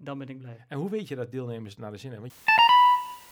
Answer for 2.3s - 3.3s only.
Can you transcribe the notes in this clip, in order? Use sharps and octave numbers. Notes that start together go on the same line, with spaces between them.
A5
A#5
B5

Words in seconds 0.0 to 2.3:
Dan ben ik blij. En hoe weet je dat deelnemers naar de zin hebben?